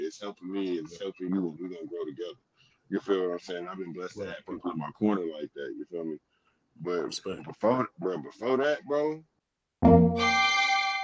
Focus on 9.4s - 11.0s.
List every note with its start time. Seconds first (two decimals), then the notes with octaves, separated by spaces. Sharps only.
9.82 F2 A#3
10.18 G5 D6 C7